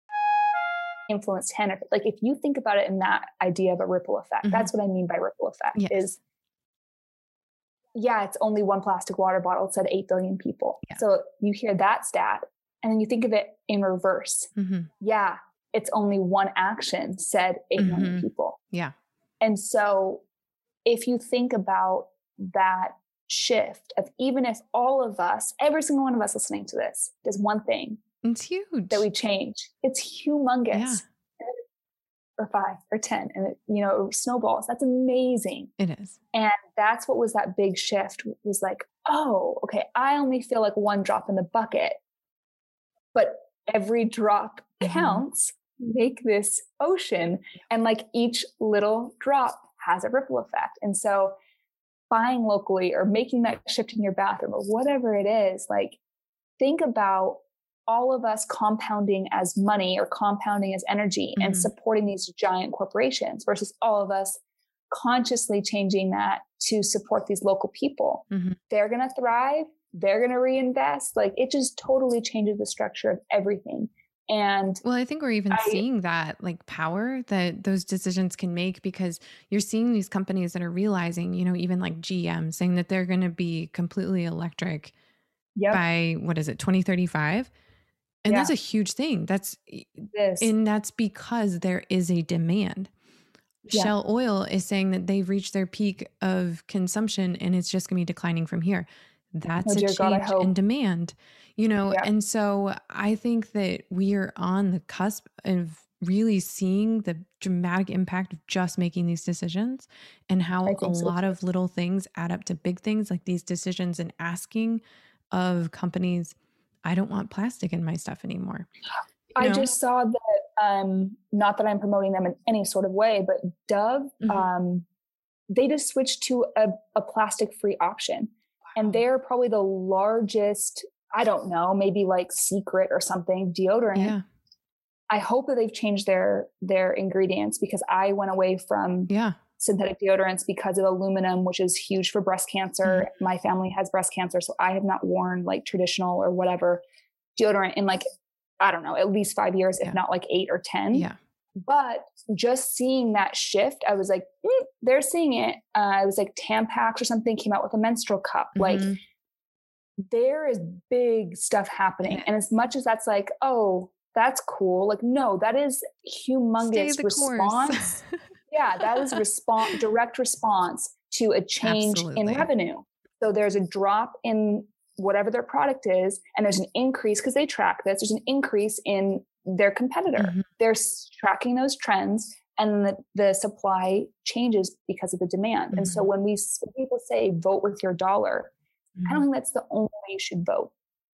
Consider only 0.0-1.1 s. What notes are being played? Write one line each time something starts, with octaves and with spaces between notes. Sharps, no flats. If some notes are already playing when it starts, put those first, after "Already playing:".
G#5
F5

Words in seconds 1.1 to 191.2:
influence 10, or like if you think about it in that idea of a ripple effect, Mhm. that's what I mean by ripple effect Yes. is yeah, it's only one plastic water bottle. Said 8 billion people. Yeah. So you hear that stat and then you think of it in reverse. Mhm. Yeah, it's only one action said 8 million Mhm. people. Yeah. And so if you think about that shift of even if all of us, every single one of us listening to this, does one thing It's huge. that we change, it's humongous. Yeah. Or five or 10, and it, you know, it snowballs. That's amazing. It is. And that's what was that big shift was like, oh, okay, I only feel like one drop in the bucket, but every drop Mhm. counts. Make this ocean. And like each little drop has a ripple effect. And so buying locally or making that shift in your bathroom or whatever it is, like think about all of us compounding as money or compounding as energy and Mhm. supporting these giant corporations versus all of us consciously changing that to support these local people. Mhm. They're going to thrive. They're going to reinvest. Like it just totally changes the structure of everything. And Well, I think we're even I- seeing that like power that those decisions can make because you're seeing these companies that are realizing, you know, even like GM saying that they're going to be completely electric yep, by what is it, 2035? And Yeah. that's a huge thing. That's this. and that's because there is a demand. Yeah. Shell Oil is saying that they've reached their peak of consumption and it's just going to be declining from here. That's Oh, a dear God, change in demand, you know. Yeah. And so I think that we are on the cusp of really seeing the dramatic impact of just making these decisions and how a so, lot of little things add up to big things like these decisions and asking of companies, I don't want plastic in my stuff anymore. You I know? just saw that, um, not that I'm promoting them in any sort of way, but Dove, Mhm. um, they just switched to a, a plastic free option. And they're probably the largest, I don't know, maybe like secret or something deodorant. yeah. I hope that they've changed their their ingredients because I went away from Yeah. synthetic deodorants because of aluminum, which is huge for breast cancer. Mm. My family has breast cancer, so I have not worn like traditional or whatever deodorant in like I don't know, at least five years, if not like eight or ten. Yeah. But just seeing that shift, I was like, mm, they're seeing it. Uh, it was like Tampax or something came out with a menstrual cup. Like Mhm. there is big stuff happening. And as much as that's like, oh, that's cool. Like, no, that is humongous response. yeah, that is response, direct response to a change Absolutely. in revenue. So there's a drop in whatever their product is, and there's an increase because they track this. There's an increase in their competitor. Mhm. They're tracking those trends, and the, the supply changes because of the demand. And so Mhm. when we when people say vote with your dollar, I don't think that's the only way you should vote.